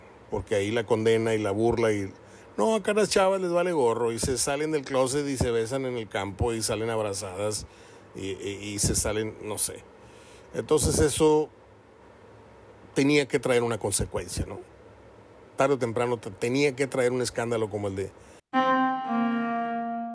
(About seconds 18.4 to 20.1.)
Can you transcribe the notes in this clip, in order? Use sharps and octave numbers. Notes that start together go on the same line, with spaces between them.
C4
A#3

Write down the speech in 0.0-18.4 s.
porque ahí la condena y la burla y... No, acá a las chavas les vale gorro y se salen del closet y se besan en el campo y salen abrazadas y, y se salen, no sé. Entonces eso tenía que traer una consecuencia, ¿no? tarde o temprano tenía que traer un escándalo como el de